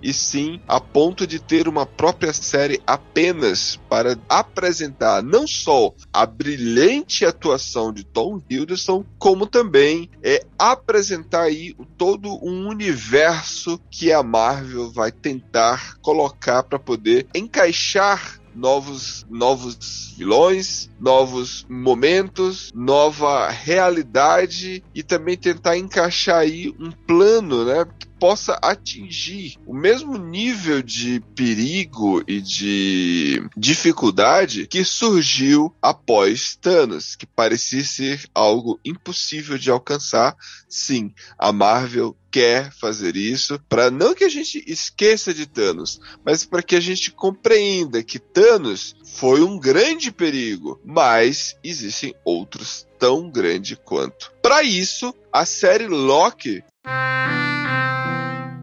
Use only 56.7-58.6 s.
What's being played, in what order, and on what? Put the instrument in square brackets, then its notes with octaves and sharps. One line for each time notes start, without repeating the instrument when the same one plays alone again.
[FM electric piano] C3 [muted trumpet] C4
[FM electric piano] E3 B3 [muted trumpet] D4
[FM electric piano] C3 [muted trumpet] C4
[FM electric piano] E3 B3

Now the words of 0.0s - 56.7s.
e sim a ponto de ter uma própria série apenas para apresentar não só a brilhante atuação de Tom Hiddleston, como também é apresentar aí todo um universo que a Marvel vai tentar colocar para poder encaixar novos novos vilões, novos momentos, nova realidade e também tentar encaixar aí um plano, né, possa atingir o mesmo nível de perigo e de dificuldade que surgiu após Thanos, que parecia ser algo impossível de alcançar. Sim, a Marvel quer fazer isso para não que a gente esqueça de Thanos, mas para que a gente compreenda que Thanos foi um grande perigo, mas existem outros tão grande quanto. Para isso, a série Loki